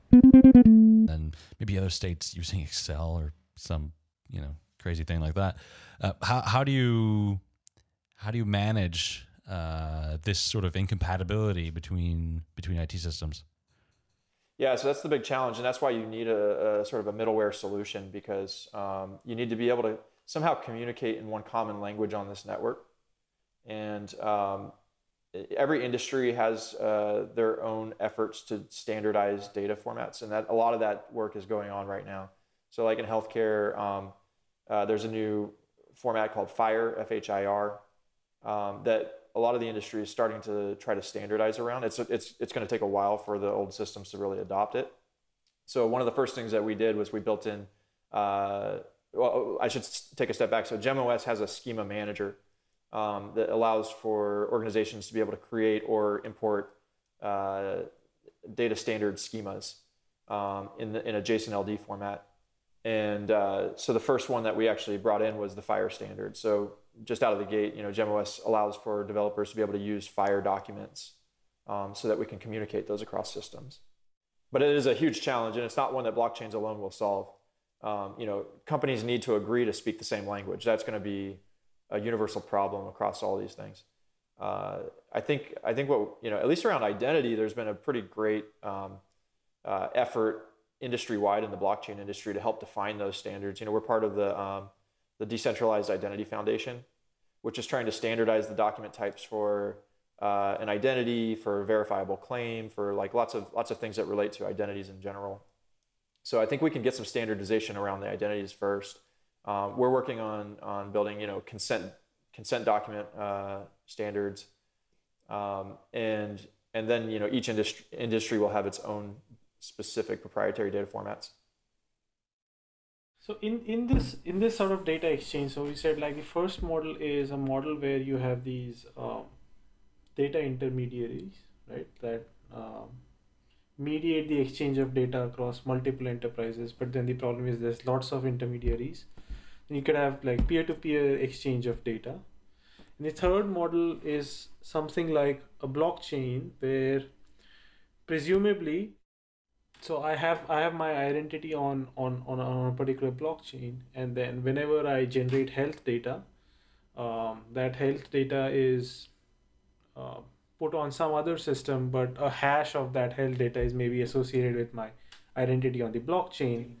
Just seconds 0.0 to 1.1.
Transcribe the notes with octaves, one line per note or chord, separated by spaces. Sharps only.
B3
C4
C4
C4
B3
A3